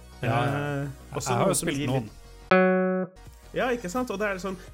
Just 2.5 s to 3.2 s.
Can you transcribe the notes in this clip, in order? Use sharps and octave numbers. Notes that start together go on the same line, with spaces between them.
F#3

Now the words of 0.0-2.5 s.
Ja, ja. Eh, også Jeg har jo spilt noen.